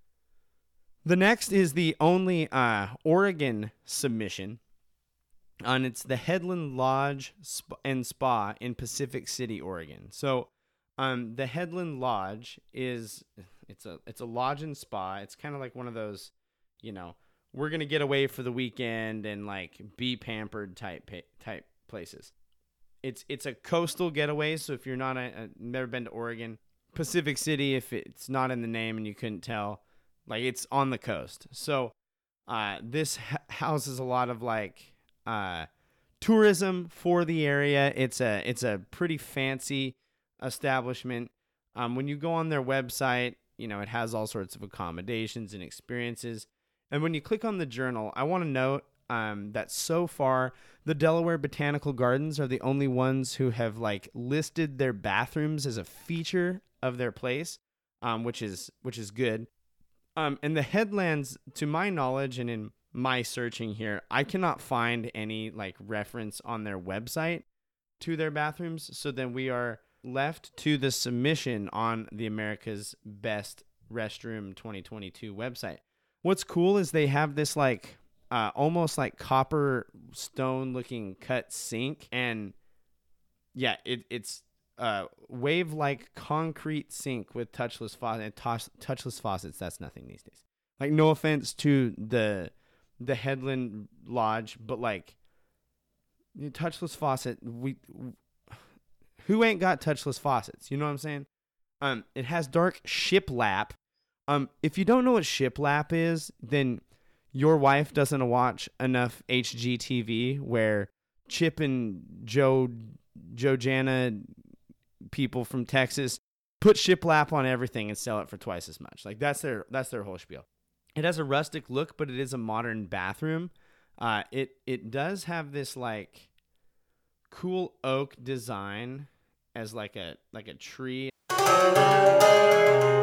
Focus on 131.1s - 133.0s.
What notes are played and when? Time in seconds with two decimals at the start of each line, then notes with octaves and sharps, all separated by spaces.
131.30 A#3 F#4
131.38 G4
131.46 F3 F#3 F#4
131.60 F3
131.75 C#3 G3 G4
131.91 C#3
132.06 F3
132.20 G3 G#3 G#4
132.37 G3
132.51 E3
132.66 C3
132.81 C3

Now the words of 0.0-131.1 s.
The next is the only uh, Oregon submission, and it's the Headland Lodge and Spa in Pacific City, Oregon. So, um, the Headland Lodge is it's a it's a lodge and spa. It's kind of like one of those, you know, we're gonna get away for the weekend and like be pampered type type places. It's it's a coastal getaway. So if you're not a, a never been to Oregon, Pacific City, if it's not in the name and you couldn't tell like it's on the coast. So uh, this houses a lot of like uh, tourism for the area. It's a it's a pretty fancy establishment. Um, when you go on their website, you know it has all sorts of accommodations and experiences. And when you click on the journal, I want to note um, that so far the Delaware Botanical Gardens are the only ones who have like listed their bathrooms as a feature of their place, um, which is which is good. Um, and the headlands, to my knowledge, and in my searching here, I cannot find any like reference on their website to their bathrooms. So then we are left to the submission on the America's Best Restroom 2022 website. What's cool is they have this like uh, almost like copper stone looking cut sink, and yeah, it, it's uh, wave like concrete sink with touchless faucet touchless faucets. That's nothing these days. Like no offense to the the Headland Lodge, but like touchless faucet. We who ain't got touchless faucets? You know what I'm saying? Um, it has dark shiplap. Um, if you don't know what shiplap is, then your wife doesn't watch enough HGTV where Chip and Joe Joe Jana people from Texas put shiplap on everything and sell it for twice as much. Like that's their that's their whole spiel. It has a rustic look, but it is a modern bathroom. Uh, it it does have this like cool oak design as like a like a tree.